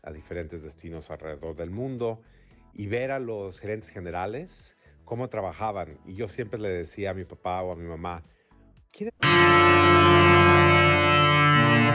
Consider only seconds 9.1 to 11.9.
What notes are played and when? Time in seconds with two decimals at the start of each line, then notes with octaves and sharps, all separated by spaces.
9.23 F#2 D3 F3
11.55 A#2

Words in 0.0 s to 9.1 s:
a diferentes destinos alrededor del mundo y ver a los gerentes generales cómo trabajaban. Y yo siempre le decía a mi papá o a mi mamá, ¿quién